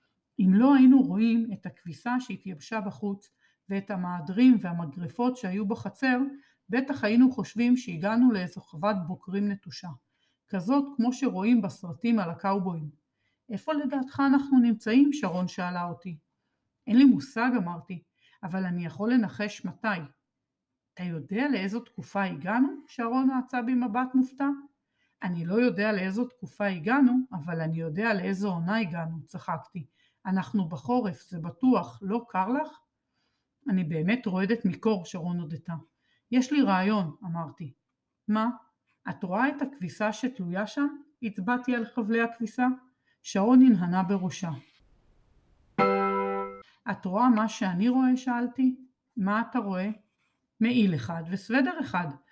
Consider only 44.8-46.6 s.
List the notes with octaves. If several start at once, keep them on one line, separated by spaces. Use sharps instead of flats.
G3 B4 G5 E6 C7